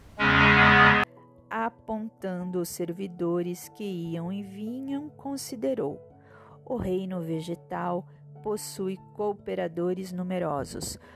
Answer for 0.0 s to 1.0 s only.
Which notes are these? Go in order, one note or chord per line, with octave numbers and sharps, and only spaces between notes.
E2 C#3 G#3 C#4
B3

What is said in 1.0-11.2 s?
apontando os servidores que iam e vinham, considerou: o reino vegetal possui cooperadores numerosos.